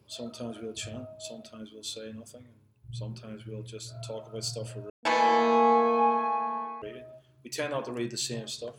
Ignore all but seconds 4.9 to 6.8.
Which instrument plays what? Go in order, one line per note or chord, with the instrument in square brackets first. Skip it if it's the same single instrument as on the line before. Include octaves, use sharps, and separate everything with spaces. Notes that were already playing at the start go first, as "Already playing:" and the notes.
[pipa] B2 E3 A3 [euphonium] A#3 [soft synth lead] G#5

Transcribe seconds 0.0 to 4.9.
Sometimes we'll chant, sometimes we'll say nothing, and sometimes we'll just talk about stuff we're